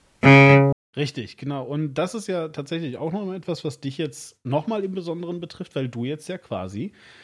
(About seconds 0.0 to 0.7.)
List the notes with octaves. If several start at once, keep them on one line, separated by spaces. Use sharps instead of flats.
C#3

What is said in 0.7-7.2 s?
Richtig, genau. Und das ist ja tatsächlich auch noch etwas, was dich jetzt nochmal im Besonderen betrifft, weil du jetzt ja quasi